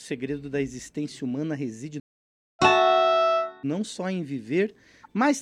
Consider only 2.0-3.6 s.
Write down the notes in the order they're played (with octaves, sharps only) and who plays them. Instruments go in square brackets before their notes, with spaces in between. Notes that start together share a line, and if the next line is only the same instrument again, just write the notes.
[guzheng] F#4 A5 [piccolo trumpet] E5